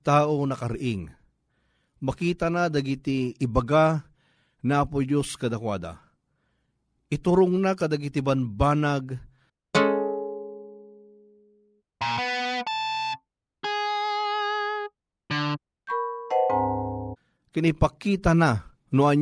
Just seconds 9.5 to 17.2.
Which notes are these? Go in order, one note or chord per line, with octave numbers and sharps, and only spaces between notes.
G#3 C#4 G#4 A4
A#2
B3
C3 A5
G#4
D3
A#4 B5 C#6 G6
B4 C5 D#5 F#5 A5
D2 G#2 C4 G#5 A#5